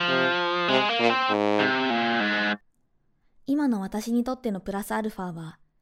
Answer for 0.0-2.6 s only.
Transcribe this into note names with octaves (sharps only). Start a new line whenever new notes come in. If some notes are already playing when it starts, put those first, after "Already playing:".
Already playing: F3
C3
C3 G#3
A#3
A#2
C4
G#2
C3
A#2
G#2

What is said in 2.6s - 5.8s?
今の私にとってのプラスアルファは